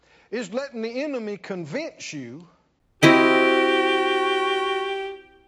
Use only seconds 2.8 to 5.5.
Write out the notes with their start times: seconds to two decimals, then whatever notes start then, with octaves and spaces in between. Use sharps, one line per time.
3.03 C4 E4 F#4 G4 D#5